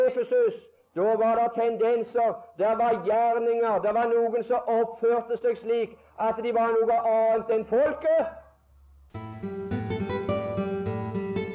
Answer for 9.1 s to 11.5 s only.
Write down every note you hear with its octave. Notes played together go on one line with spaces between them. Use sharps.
A2 E4
G3
A2 B3
A4
G3
B4
A2 D5
G3
A2
G3
A4